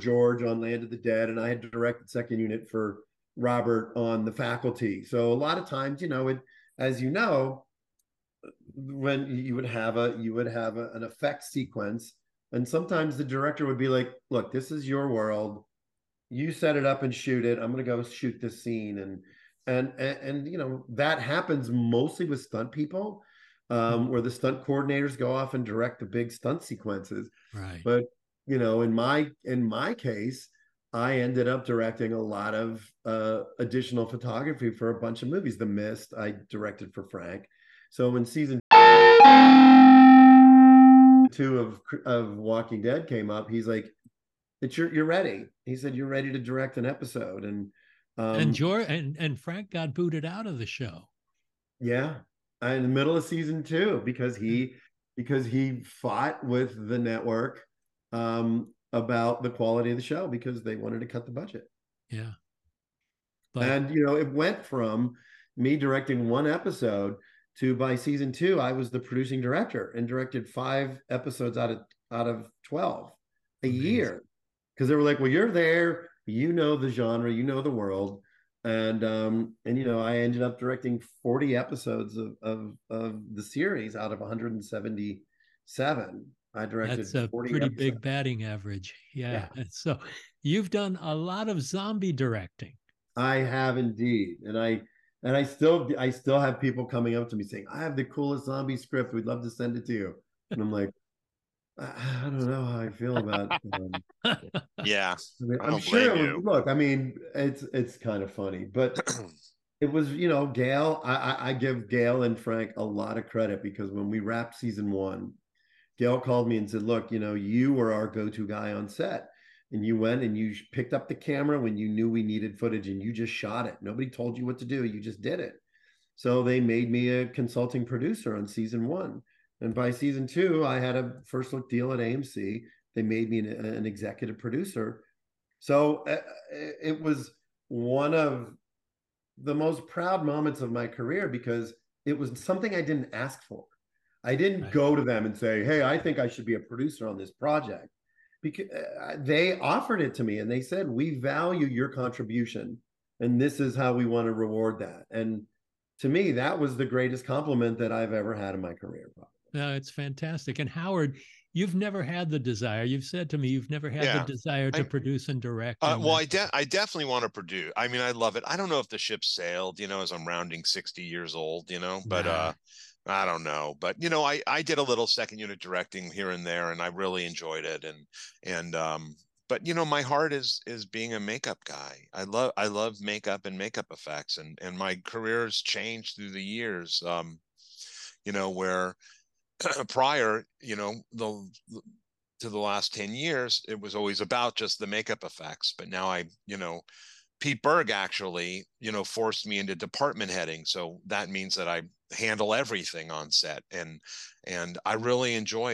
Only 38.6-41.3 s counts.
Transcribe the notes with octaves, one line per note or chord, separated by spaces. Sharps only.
A#4 A5
C4 G#5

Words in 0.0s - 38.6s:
George on Land of the Dead, and I had directed second unit for Robert on The Faculty. So a lot of times, you know, it as you know, when you would have a you would have a, an effect sequence, and sometimes the director would be like, "Look, this is your world." You set it up and shoot it. I'm going to go shoot this scene. And, and and and you know that happens mostly with stunt people um where the stunt coordinators go off and direct the big stunt sequences. Right. but you know in my in my case i ended up directing a lot of uh additional photography for a bunch of movies. The mist i directed for frank. So when season